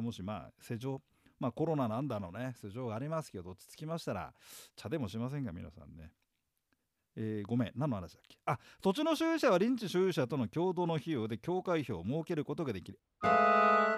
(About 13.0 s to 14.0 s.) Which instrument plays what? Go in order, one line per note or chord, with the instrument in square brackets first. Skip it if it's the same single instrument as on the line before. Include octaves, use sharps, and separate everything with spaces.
[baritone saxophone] G#3 [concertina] A3 E5 F#6 [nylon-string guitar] B4 F5 [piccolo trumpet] D#6